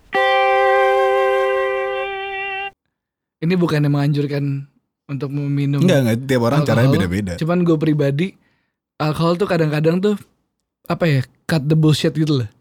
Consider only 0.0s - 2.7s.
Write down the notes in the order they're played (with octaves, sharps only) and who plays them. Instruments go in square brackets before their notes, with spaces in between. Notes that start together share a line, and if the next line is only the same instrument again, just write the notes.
[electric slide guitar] G4 [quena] C5